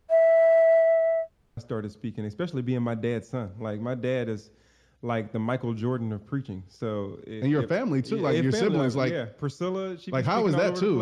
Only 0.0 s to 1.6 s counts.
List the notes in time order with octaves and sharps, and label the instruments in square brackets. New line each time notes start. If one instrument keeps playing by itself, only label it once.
[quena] E5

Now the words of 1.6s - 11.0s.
started speaking, especially being my dad's son. Like my dad is like the Michael Jordan of preaching. So it- And your it- family, too, like your family, siblings, like- yeah, Priscilla. She Like, how was that too?